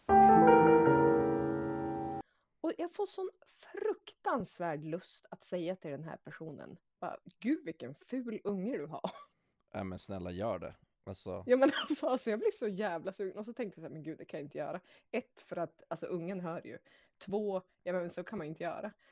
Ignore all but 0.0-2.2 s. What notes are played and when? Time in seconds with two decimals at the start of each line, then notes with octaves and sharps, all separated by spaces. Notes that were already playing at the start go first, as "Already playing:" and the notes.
0.08 D2 G4
0.29 A4
0.34 E3
0.42 B4
0.47 A#4
0.60 E3
0.67 A#4
0.86 C#3 A#4